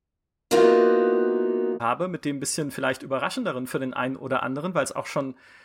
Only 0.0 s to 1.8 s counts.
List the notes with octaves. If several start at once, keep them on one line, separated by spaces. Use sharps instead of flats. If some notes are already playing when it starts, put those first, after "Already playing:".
E3 A#3 B3 D#4 F4 F#4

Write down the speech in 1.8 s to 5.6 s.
habe, mit dem bisschen vielleicht überraschenderen für den einen oder anderen, weil es auch schon